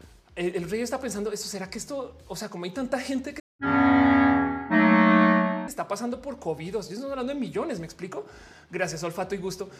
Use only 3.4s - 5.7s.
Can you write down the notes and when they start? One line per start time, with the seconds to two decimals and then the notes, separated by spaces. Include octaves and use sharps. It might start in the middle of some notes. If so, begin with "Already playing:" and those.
3.63 E2 G2 B2 E3 B3 C#4
4.71 F#3 A3 A#3 D#4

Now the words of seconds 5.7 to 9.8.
está pasando por COVID, yo estoy hablando de millones, me explico. Gracias, olfato y gusto.